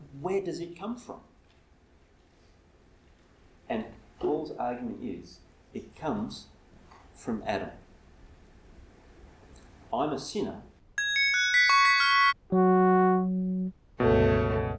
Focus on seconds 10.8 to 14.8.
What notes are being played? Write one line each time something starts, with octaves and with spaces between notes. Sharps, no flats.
G#6
C#7
F#6
B6
C#6
B6
F6
F#3 F#4
G1 C#2 B2 A3 C#5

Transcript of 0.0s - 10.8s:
where does it come from? And Paul's argument is it comes from Adam. I'm a sinner